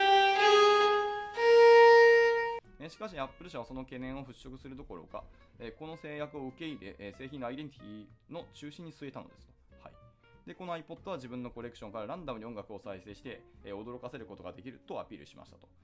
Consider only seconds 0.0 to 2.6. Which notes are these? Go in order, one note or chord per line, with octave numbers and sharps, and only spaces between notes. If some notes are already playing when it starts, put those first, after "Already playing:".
Already playing: G4
G#4
A#4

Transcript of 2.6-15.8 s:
え、しかし、Apple 社はその懸念を払拭するどころか、えこの制約を受け入れ、え製品のアイデンティティの中心に据えたのですと。はい、で、この iPod は自分のコレクションからランダムに音楽を再生して、え驚かせることができるとアピールしましたと。